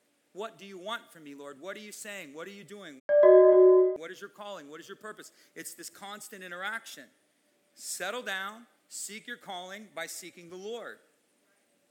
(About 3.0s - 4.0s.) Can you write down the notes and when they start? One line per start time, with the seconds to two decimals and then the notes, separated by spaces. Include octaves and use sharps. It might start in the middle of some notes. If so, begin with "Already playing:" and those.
3.09 D5
3.23 F#4 D#5
3.52 F#4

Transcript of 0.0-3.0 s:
What do you want from me, Lord? What are you saying? What are you doing?